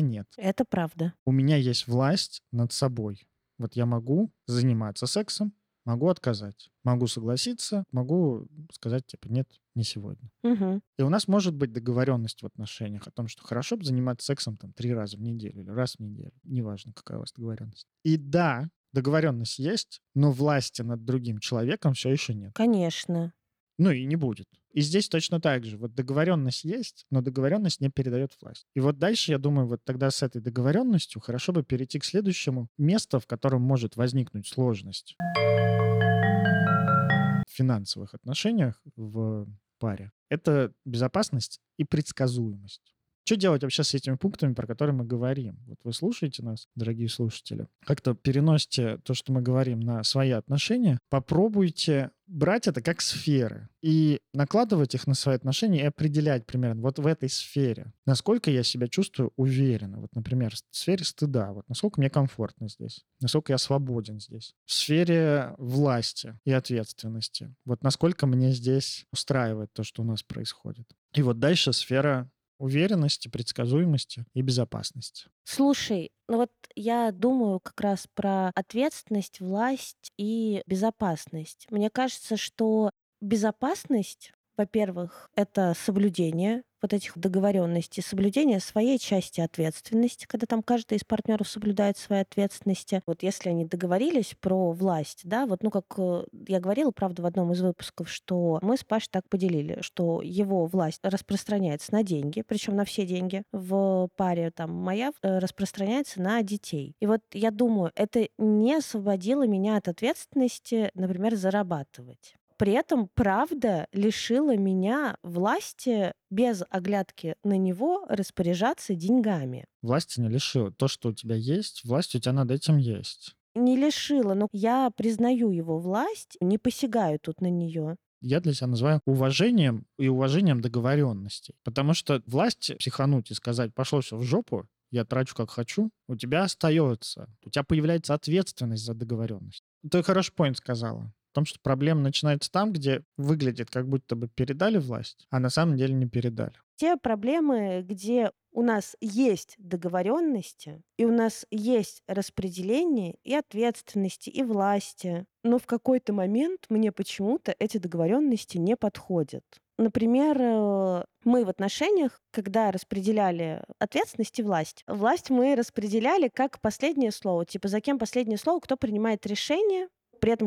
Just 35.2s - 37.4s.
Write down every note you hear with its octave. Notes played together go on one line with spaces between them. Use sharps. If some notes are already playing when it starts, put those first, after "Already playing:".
Already playing: F3
A2 D5
F3
A2
F3
G3
E3
C#3
C#3
G3